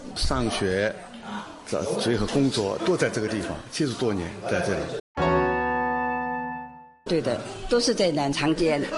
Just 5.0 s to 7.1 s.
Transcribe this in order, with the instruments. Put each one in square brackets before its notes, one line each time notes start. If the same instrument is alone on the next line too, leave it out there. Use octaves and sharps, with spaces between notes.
[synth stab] D2 E3 A#5 [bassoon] B3 [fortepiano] C#4 F#4 C#5 [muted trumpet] A5